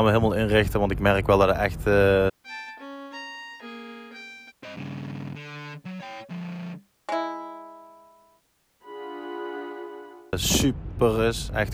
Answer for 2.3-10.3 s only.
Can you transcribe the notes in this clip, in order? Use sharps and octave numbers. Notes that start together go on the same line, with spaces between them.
G5 A5
C#4
A#5
A#3 G#4
G5
C4 D#5
G2 C#3
D3
F#3
C#5 G5
D3 F3
G#3 E4
D4 F4 G#4 F#5 B5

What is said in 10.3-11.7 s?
super is. Echt